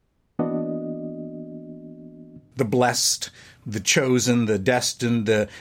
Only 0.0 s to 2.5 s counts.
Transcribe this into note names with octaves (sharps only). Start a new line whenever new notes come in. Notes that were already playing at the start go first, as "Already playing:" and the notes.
E3 A#3 B3 D4 F#4 D#5